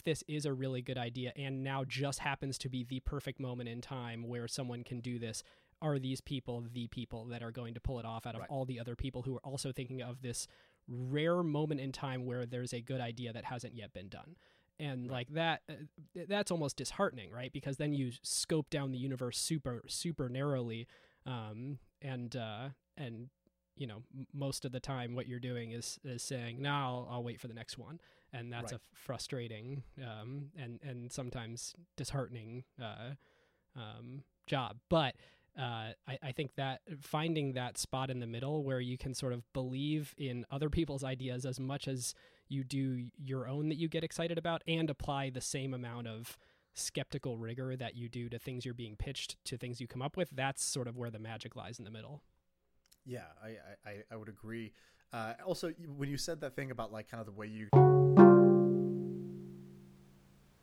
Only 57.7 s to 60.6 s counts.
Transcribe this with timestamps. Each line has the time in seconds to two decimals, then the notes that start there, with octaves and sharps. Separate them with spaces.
57.73 C#3 F#4
58.17 G3 F4 G4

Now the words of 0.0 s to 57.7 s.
this is a really good idea and now just happens to be the perfect moment in time where someone can do this, are these people the people that are going to pull it off out of Right. all the other people who are also thinking of this rare moment in time where there's a good idea that hasn't yet been done and like that uh, that's almost disheartening right? Because then you scope down the universe super super narrowly um and uh and you know most of the time what you're doing is is saying no I'll, I'll wait for the next one. And that's Right. a frustrating um and and sometimes disheartening uh um job. But uh, I, I think that finding that spot in the middle where you can sort of believe in other people's ideas as much as you do your own that you get excited about and apply the same amount of skeptical rigor that you do to things you're being pitched to things you come up with that's sort of where the magic lies in the middle Yeah, I I, I- would agree. Uh, also, when you said that thing about like kind of the way you